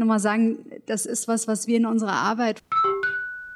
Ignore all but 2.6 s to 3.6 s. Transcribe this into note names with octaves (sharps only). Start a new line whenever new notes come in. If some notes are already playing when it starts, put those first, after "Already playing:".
E6
G4
F#6